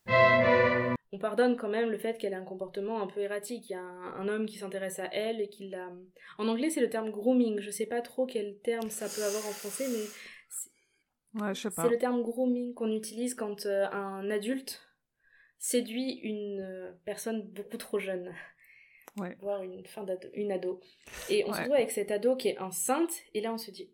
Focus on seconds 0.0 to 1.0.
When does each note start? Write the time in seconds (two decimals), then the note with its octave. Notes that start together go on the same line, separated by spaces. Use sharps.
0.09 B2 C5 E5
0.43 B2 B4 D5